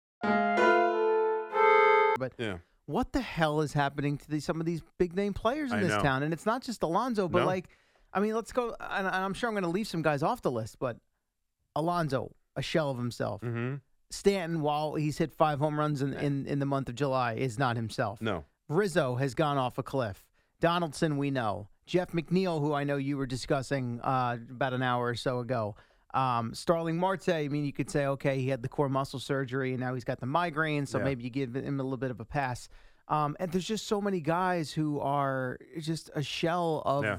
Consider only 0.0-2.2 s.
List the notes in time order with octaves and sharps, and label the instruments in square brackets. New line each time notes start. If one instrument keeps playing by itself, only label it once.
[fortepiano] G#3 [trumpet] F5
[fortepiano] A3 F4 B4
[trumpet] A4
[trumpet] G#4 [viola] A4 C5